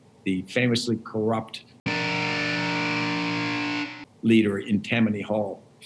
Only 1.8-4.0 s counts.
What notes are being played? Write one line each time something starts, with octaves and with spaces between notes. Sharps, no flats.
D4 A#4